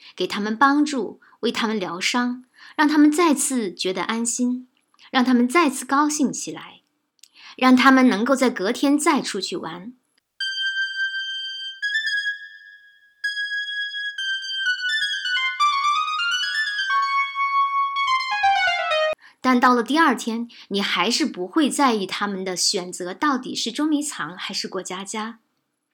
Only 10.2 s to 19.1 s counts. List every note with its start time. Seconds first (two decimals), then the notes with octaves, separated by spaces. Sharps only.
10.40 G6
11.82 G#6
11.94 A6
12.06 G#6
12.17 G#6
13.24 G#6
14.18 G6
14.42 G6
14.66 F#6
14.78 F#6
14.89 A6
15.01 G#6
15.12 G6
15.25 F#6
15.36 C6
15.60 D6
15.72 C#6
15.84 D6
15.95 D#6
16.07 D#6
16.19 F6
16.31 F#6
16.43 G#6
16.54 A6
16.66 G#6
16.78 G6
16.90 C#6
17.02 C#6
17.96 C#6
18.07 C6
18.20 C6
18.31 G#5
18.43 G5
18.55 F#5
18.67 F5
18.79 E5
18.91 D#5